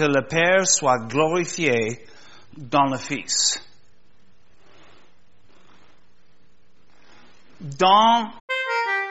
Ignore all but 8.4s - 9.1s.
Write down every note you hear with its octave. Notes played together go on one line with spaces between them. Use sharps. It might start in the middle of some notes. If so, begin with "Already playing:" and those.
C5
A#4
G4